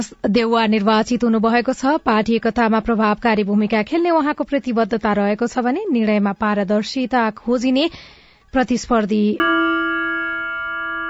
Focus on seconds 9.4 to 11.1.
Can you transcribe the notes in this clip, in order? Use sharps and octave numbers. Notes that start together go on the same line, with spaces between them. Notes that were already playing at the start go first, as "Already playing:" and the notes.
Already playing: E4 D6 F6 G#6 C#7 F#7